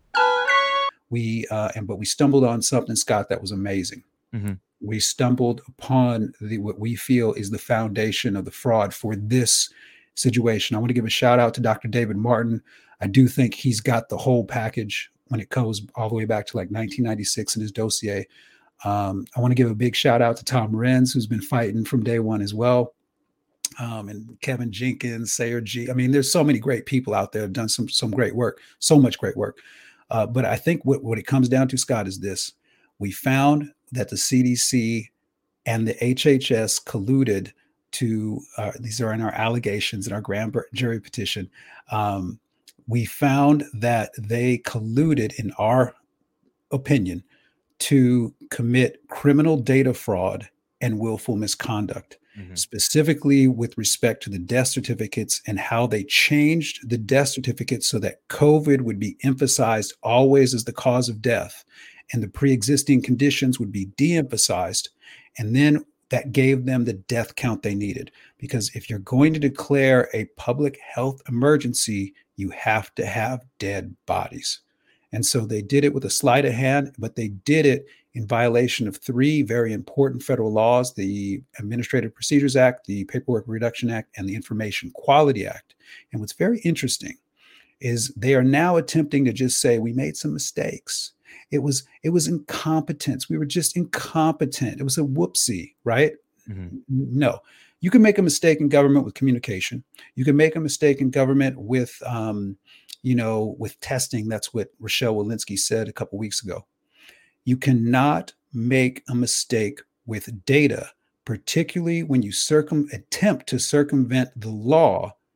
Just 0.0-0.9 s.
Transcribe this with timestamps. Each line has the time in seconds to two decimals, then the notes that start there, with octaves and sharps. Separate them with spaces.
0.15 B4 G#5 A5 F6
0.48 C#5 C#6 F#6 B6